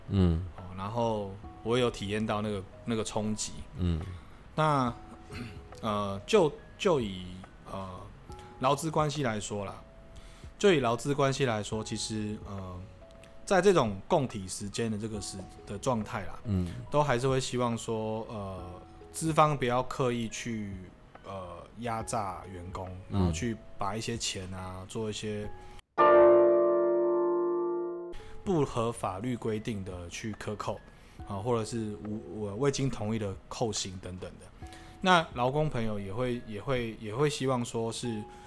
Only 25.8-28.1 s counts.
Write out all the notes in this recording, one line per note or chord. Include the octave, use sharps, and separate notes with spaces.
F3 A3 D4 F4 A#4 D5